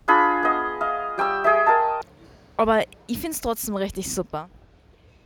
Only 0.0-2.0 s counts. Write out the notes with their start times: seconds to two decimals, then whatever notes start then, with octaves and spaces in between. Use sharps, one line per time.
0.08 D4 F4 G#4 B5
0.43 B3 D#5
0.81 D#5 F5
1.18 G3 G5 C#6 E6
1.44 G#4 D#5 E5
1.66 A#4 D#5 G5 A5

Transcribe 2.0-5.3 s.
aber ich finde es trotzdem richtig super.